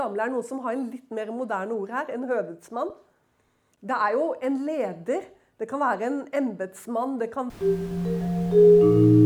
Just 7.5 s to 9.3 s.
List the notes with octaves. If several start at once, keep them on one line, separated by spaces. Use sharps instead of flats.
F3 G4
F3
A#4
F3
F3 G#4
A#2 D#4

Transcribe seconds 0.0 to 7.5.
gamle, er noen som har en litt mer moderne ord her. En høvedsmann. Det er jo en leder. Det kan være en embetsmann, det kan